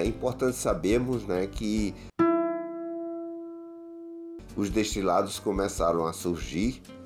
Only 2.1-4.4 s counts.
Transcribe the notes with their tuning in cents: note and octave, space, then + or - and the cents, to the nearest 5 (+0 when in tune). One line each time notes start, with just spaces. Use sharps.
E4 +30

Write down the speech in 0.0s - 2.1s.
É importante sabermos né, que